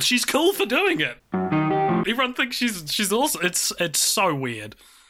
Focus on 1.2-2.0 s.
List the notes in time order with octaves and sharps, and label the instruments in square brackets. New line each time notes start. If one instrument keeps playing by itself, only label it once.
[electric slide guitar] F#2
D#3 D#4
G4
A2 F3